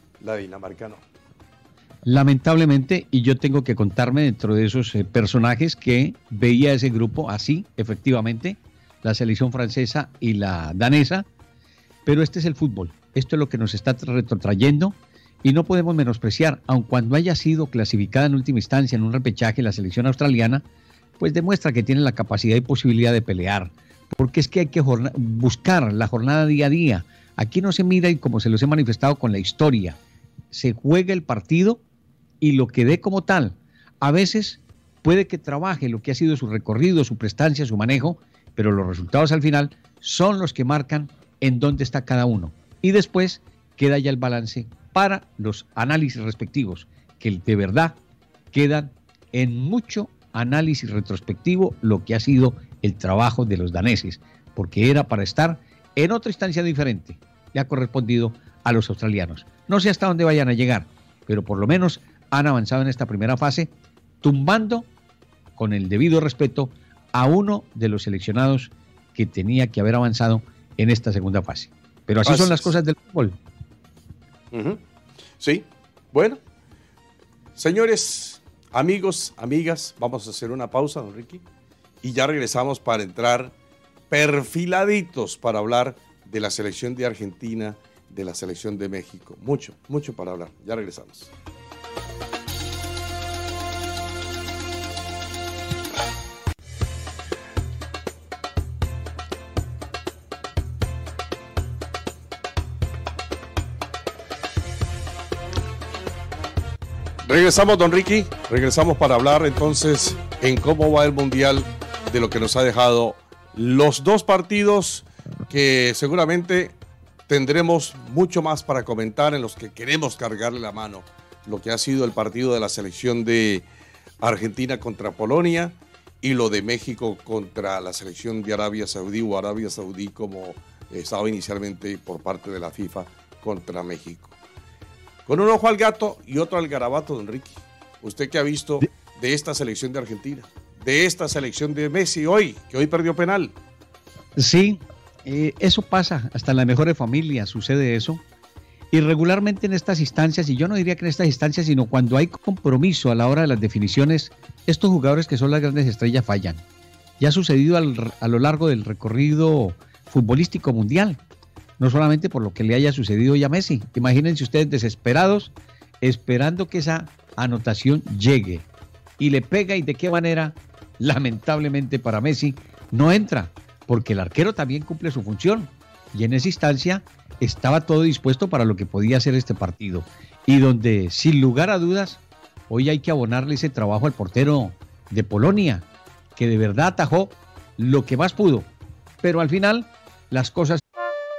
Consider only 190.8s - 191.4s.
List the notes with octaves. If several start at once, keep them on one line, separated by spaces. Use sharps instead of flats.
F4 D5